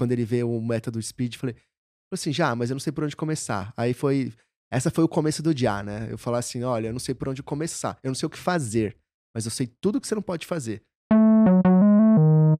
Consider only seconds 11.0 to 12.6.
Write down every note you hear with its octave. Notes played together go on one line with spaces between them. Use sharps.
A3
F#3
F#3
G#3
A3
D#3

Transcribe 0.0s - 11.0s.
quando ele vê o método Speed, falei, assim, já, mas eu não sei por onde começar. Aí foi. Essa foi o começo do dia, né? Eu falar assim: olha, eu não sei por onde começar, eu não sei o que fazer, mas eu sei tudo que você não pode fazer.